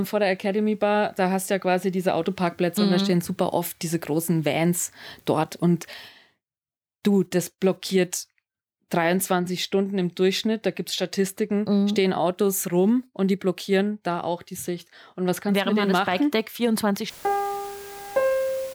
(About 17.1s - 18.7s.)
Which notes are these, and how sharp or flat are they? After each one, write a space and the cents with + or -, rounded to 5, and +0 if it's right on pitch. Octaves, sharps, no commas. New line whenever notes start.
G4 +40
C5 +20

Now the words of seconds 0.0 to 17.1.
vor der Academy Bar, da hast du ja quasi diese Autoparkplätze mhm. und da mhm. stehen super oft diese großen Vans dort. Und du, das blockiert 23 Stunden im Durchschnitt, da gibt's Statistiken, mhm. stehen Autos rum und die blockieren da auch die Sicht. Und was kannst Während du mit man das Bike Deck 24